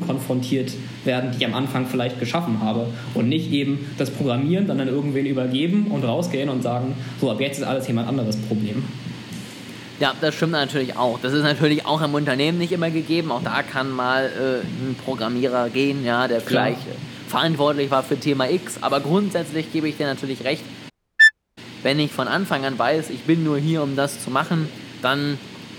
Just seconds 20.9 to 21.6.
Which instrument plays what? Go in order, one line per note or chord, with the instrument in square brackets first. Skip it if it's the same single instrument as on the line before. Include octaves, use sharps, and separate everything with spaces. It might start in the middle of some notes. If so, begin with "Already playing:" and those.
[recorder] A6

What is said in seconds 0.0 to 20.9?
konfrontiert werden, die ich am Anfang vielleicht geschaffen habe und nicht eben das Programmieren dann an irgendwen übergeben und rausgehen und sagen, so ab jetzt ist alles jemand anderes Problem. Ja, das stimmt natürlich auch. Das ist natürlich auch im Unternehmen nicht immer gegeben. Auch da kann mal äh, ein Programmierer gehen, ja, der vielleicht Klar. verantwortlich war für Thema X. Aber grundsätzlich gebe ich dir natürlich recht,